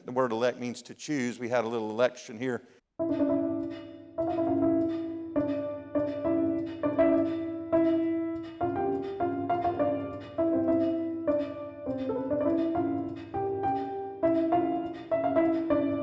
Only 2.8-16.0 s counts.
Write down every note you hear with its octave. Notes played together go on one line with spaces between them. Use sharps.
E4 E5
D4 D5
D4 D5
E4 E5
E4 E5
F4 F5
E4 E5
F4 F5
E4 E5
D4 D5
D4 D5
E4 E5
D4 D5
E4 E5
E4 E5
F4 F5
G4 G5
F4 F5
F4 F5
F4 F5
D4 D5
E4 E5
C4 C5
E4 E5
D4 D5
C4 C5
A4
B4
D4 D5
D5
E4 E5
F4 F5
G4 G5
G4 G5
E4 E5
F4 F5
E5
F5
E4 E5
D4 D5